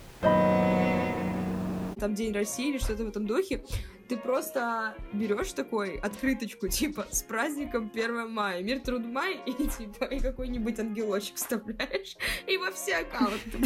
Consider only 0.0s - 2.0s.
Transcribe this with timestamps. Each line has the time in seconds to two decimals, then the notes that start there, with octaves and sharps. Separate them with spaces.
0.23 F#2 A#2 D#3 F#3 B3 C5 D#5 B5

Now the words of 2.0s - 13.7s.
там День России, или что-то в этом духе, ты просто берешь такой открыточку, типа, с праздником 1 мая, мир труд май, и типа, и какой-нибудь ангелочек вставляешь, и во все аккаунты.